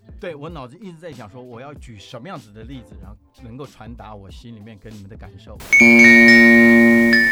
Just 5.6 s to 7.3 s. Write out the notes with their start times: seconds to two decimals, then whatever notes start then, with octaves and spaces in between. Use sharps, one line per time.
5.73 C#7
5.80 A#2 D7
5.99 C#7
6.04 A#6
6.28 A#6
7.13 A6